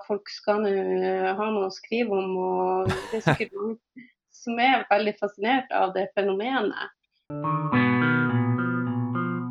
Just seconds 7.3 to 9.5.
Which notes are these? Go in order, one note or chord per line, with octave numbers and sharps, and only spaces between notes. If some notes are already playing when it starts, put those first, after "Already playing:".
Already playing: D3 D4
D#3
G#2 B2 B3
D#3
A#2
F3
A#2
F3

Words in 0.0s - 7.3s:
folk skal nå ha noe å skrive om. og det er mange som er veldig fascinert av det fenomenet.